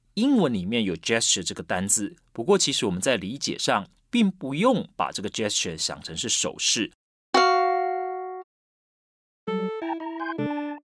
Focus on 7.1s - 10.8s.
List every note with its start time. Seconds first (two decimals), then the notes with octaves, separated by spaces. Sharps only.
7.34 F#4 F5
9.48 F#3 G3 A4
9.82 E4 G5 A5 A#5
10.00 E4 A#5
10.20 G#5 C6 G6
10.38 C3 G#3 D4 A4
10.50 A5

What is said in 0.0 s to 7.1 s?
英文里面有 gesture 这个单字，不过其实我们在理解上并不用把这个 gesture 想成是手势，